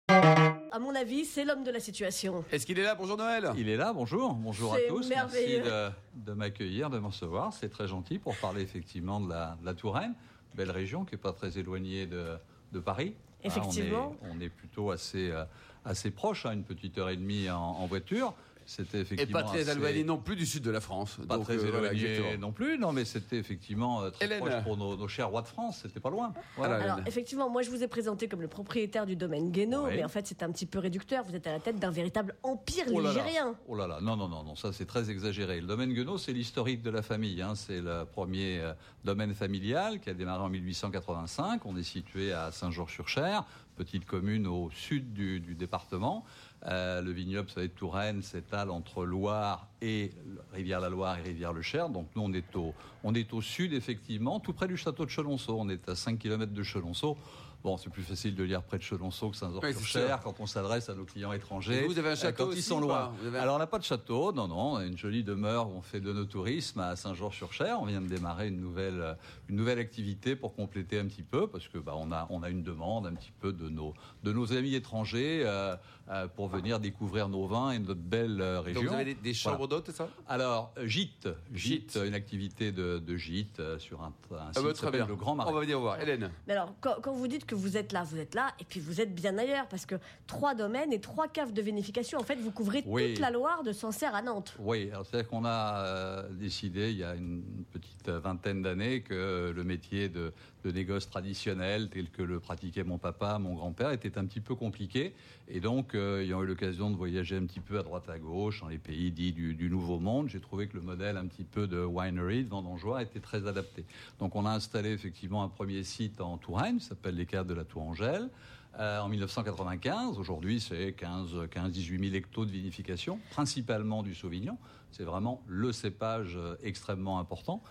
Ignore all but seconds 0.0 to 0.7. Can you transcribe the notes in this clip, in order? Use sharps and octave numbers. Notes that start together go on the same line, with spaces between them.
F#3
D#3
D#3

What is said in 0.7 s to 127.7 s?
À mon avis, c'est l'homme de la situation. Est-ce qu'il est là? Bonjour Noël. Il est là, bonjour, bonjour à C'est tous. merveilleux. Merci de, de m'accueillir, de me recevoir. C'est très gentil pour parler effectivement de la, de la Touraine, belle région qui n'est pas très éloignée de, de Paris. Hein, Effectivement. on, est, on est plutôt assez, euh, assez proche, hein, une petite heure et demie en, en voiture. C'était Et effectivement. pas très assez- éloigné non plus du sud de la France. Pas Donc, très euh, éloigné non plus, non, mais c'était effectivement euh, très Hélène. proche pour nos, nos chers rois de France, c'était pas loin. Voilà. Alors, effectivement, moi, je vous ai présenté comme le propriétaire du domaine Guénaud, Ouais. mais en fait, c'est un petit peu réducteur. Vous êtes à la tête d'un véritable empire Oh là là. ligérien. Oh là là, non, non, non, non, ça c'est très exagéré. Le domaine Guenot, c'est l'historique de la famille. Hein. C'est le premier euh, domaine familial qui a démarré en 1885. On est situé à Saint-Georges-sur-Cher, petite commune au sud du, du département. Euh, le vignoble, va être Touraine, s'étale entre Loire et Rivière-la-Loire et Rivière-le-Cher. Donc nous, on est, au, on est au sud, effectivement, tout près du château de Chelonceau. On est à 5 km de Chelonceau. Bon, c'est plus facile de lire près de Chelonceau que sûr. quand on s'adresse à nos clients étrangers. Et vous avez un euh, château quand ils sont loin. avez Alors on n'a pas de château, non, non, on a une jolie demeure où on fait de nos tourismes à Saint-Georges-sur-Cher. On vient de démarrer une nouvelle, euh, une nouvelle activité pour compléter un petit peu, parce que bah, on a, on a une demande un petit peu de nos, de nos amis étrangers euh, euh, pour venir découvrir nos vins et notre belle région. Donc vous avez des, des chambres Voilà. D'hôtes, c'est ça? Alors euh, gîte, gîte, Gîte. une activité de, de gîte euh, sur un, un site Ah bah, Très s'appelle bien. le Grand Marais. On va venir voir. Hélène. Mais alors, quand, quand vous dites que vous êtes là, vous êtes là, et puis vous êtes bien ailleurs, parce que trois domaines et trois caves de vinification, en fait, vous couvrez Oui. toute la Loire de Sancerre à Nantes. Oui, alors c'est-à-dire qu'on a euh, décidé il y a une petite vingtaine d'années que le métier de, de négoce traditionnel, tel que le pratiquait mon papa, mon grand-père, était un petit peu compliqué. Et donc, euh, ayant eu l'occasion de voyager un petit peu à droite à gauche dans les pays dits du, du Nouveau Monde, j'ai trouvé que le modèle un petit peu de winery, de vendangeois, était très adapté. Donc, on a installé effectivement un premier site en Touraine, qui s'appelle les Caves de la Tourangelle. Euh, en 1995. Aujourd'hui, c'est 15, 15, 18 000 hectos de vinification, principalement du Sauvignon. C'est vraiment le cépage euh, extrêmement important.